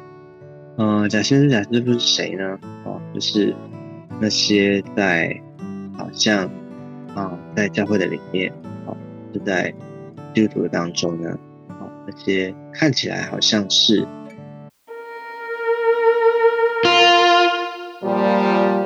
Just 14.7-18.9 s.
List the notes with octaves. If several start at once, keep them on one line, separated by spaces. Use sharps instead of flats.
A#4
F4
A#2 F3 G3